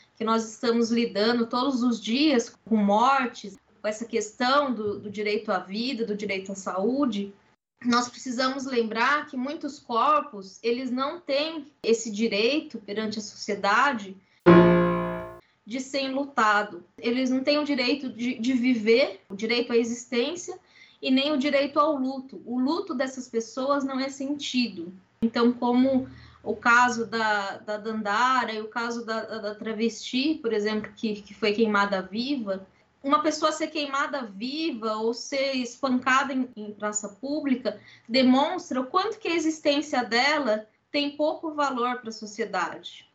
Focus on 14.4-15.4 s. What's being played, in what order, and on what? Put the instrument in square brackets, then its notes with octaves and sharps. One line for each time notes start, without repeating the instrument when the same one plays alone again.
[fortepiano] A#1 F3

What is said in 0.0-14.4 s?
que nós estamos lidando todos os dias com mortes, com essa questão do, do direito à vida, do direito à saúde, nós precisamos lembrar que muitos corpos eles não têm esse direito perante a sociedade